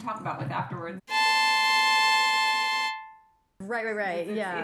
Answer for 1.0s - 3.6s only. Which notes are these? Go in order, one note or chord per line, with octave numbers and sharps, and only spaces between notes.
A5 C6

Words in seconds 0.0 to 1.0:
to talk about with afterwards.